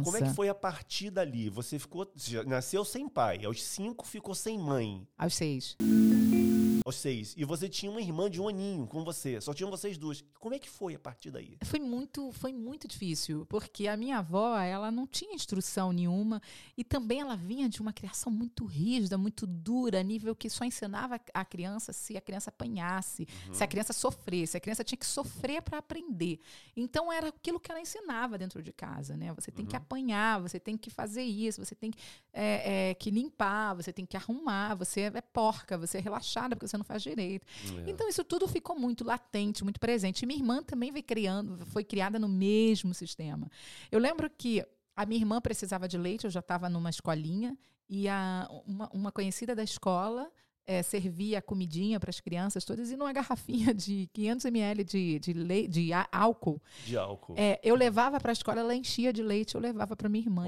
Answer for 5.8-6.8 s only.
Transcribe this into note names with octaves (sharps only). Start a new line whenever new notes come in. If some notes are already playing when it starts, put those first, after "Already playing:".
Already playing: A3 C#4 E4
A3
C4
F4
A3